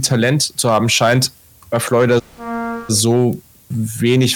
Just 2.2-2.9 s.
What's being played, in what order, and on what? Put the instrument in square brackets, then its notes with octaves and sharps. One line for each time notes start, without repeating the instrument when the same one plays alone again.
[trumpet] A#3